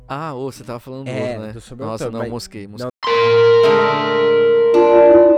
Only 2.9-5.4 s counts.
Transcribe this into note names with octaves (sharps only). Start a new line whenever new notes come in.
A#4 C6
D3 G#3 A3
D4 F4
E4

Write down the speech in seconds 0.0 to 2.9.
Ah, ô, você tava falando do É, outro, né? do Sober Nossa, não, mas- mosquei, mosquei.